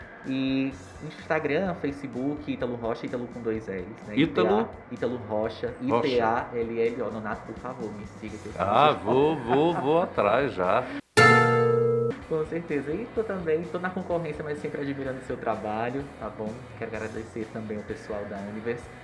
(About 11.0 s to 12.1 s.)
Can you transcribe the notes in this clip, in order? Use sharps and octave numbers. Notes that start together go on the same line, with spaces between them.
B2 A#3 A4 F5 E6